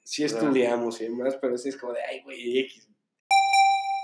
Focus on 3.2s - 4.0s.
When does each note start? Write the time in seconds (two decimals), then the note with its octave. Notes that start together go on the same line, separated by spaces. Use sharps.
3.31 G5
3.53 G5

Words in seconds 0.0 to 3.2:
sí o sea, estudiamos y demás, pero sí es como de, ay, güey, X.